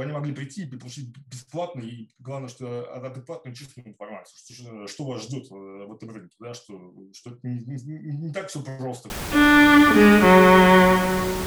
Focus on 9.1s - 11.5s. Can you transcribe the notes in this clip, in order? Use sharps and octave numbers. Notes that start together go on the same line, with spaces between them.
D4
G#3
F#3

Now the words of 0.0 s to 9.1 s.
они могли прийти и получить бесплатно, и главное, что адекватную чистую информацию, что, что вас ждет э, в этом рынке, да, что, что это не, не, не так все просто,